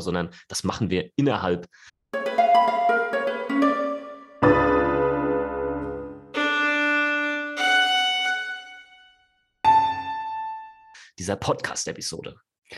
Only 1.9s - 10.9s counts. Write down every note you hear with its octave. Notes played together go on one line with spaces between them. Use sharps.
C#5
B4
F5
B5
F5
A#4
C#5
B4
C#4
D5
C#2 D4 B4 D#6 A6
D4
F#5
A5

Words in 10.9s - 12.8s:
dieser Podcast-Episode.